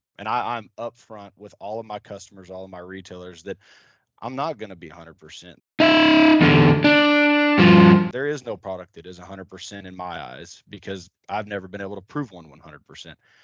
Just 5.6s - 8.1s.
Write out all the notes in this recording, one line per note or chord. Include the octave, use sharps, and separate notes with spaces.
D#4 E5
E2 D3
D4
G2 F3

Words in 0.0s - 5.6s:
And I, I'm upfront with all of my customers, all of my retailers that I'm not going to be 100%.